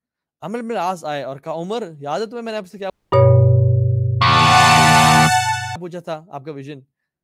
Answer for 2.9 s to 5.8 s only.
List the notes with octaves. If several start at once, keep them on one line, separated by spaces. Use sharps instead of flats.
G2 B2 C#5
D#2 F#5 A5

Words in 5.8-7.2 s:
پوچھا تھا؟ آپ کا ویژن